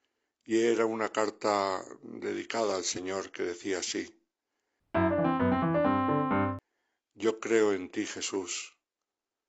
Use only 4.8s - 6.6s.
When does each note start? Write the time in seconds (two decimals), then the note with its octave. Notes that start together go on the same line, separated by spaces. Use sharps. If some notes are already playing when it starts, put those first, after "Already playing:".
4.94 F#2 E4
5.10 D4
5.18 E3
5.24 C4
5.39 F#2 B3
5.52 C4
5.62 E3
5.74 D4
5.84 G2 C4
6.08 D3
6.31 G2